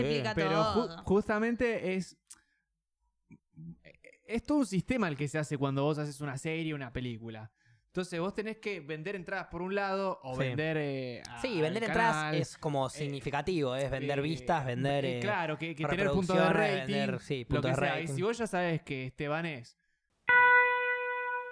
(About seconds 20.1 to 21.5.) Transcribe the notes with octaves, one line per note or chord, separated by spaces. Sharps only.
B4